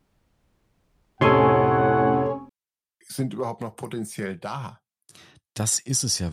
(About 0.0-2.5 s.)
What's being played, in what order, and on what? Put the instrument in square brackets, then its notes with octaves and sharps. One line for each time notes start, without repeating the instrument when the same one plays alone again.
[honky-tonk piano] F1 [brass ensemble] A2 F#5 [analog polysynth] C#4 C#5 G#5 [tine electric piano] A4 C6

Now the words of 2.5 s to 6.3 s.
sind überhaupt noch potenziell da? Das ist es ja.